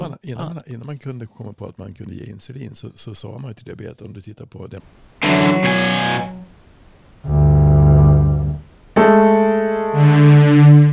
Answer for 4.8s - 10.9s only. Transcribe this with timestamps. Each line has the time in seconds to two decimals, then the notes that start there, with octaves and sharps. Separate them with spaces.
5.24 D3 E3 F#3
5.64 B2 G#5
7.26 D2 G2
8.96 G#3 A3 A4
9.92 D3